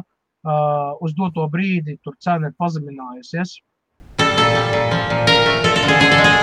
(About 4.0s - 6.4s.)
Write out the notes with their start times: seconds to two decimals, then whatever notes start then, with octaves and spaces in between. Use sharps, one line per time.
4.18 G3 A4
4.37 A#2 A4
4.55 G3
4.73 A#2
4.91 F3
5.10 A#2
5.27 A#2 A#4
5.46 A3
5.64 F3 A4
5.76 A4
5.83 D3
5.88 G#4
6.00 D3 G#4
6.12 A4
6.18 G#3
6.24 G#4